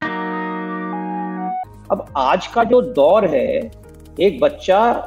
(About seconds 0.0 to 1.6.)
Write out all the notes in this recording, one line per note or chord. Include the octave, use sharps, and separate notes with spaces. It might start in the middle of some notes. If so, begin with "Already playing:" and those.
F#3 A#3 D#4 D6
D#6
D6
G#5
F#5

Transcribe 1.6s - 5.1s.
अब आज का जो दौर है, एक बच्चा